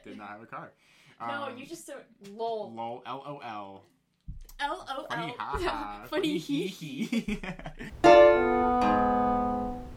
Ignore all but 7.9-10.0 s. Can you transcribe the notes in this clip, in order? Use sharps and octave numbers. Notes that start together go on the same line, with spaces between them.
F4 A4 D5
B3
G#2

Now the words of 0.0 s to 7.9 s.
did not have a car. no, Um, you just said lol. lol. L O L. L O Funny ha L. ha. Funny hee hee.